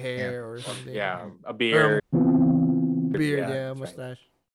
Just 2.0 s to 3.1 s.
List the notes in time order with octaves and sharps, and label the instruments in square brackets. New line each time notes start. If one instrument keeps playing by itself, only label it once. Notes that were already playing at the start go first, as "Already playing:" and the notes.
[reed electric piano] C#3 E3 B3 C4 F4